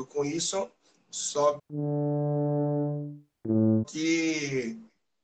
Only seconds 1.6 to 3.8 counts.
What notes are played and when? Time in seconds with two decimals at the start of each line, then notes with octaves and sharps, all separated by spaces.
1.72 D3
3.45 A2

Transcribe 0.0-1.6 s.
com isso, só